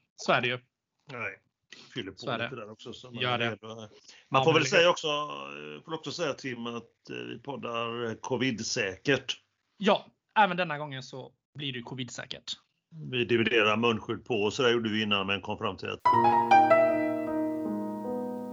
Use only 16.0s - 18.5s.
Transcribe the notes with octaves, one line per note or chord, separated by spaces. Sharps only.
B5
A#2 A#5
G#5
A#5
D#4 G5
E5
D#4
D#4
G#3
B3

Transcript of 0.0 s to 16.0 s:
Så är det ju. Nej. Fyller på lite där också. Gör det. man Ja, får väl det- säga också, eh, får också säga Tim att eh, vi poddar covid-säkert. Ja, även denna gången så blir det covid-säkert. Vi dividerar munskydd på och så där gjorde vi innan men kom fram till att